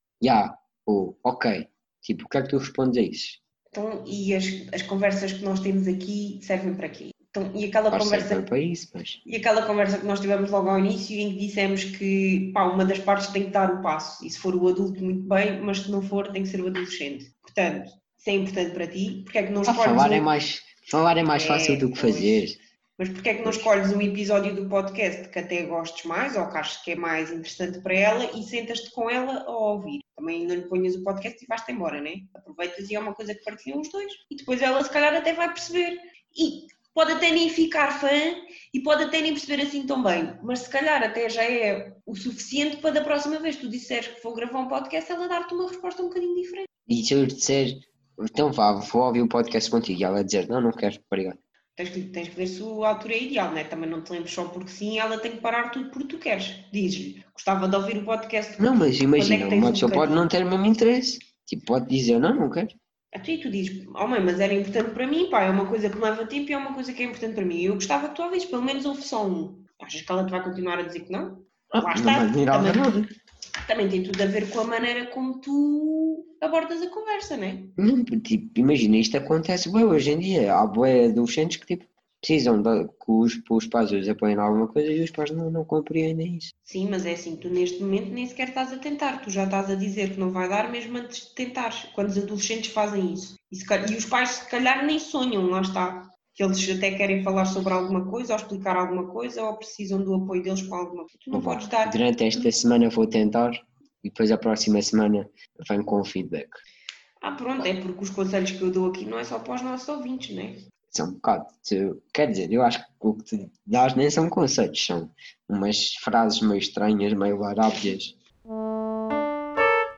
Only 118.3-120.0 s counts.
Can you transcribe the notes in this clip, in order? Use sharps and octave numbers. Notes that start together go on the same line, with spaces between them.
A3
D4
A4 A#4 C#5 D6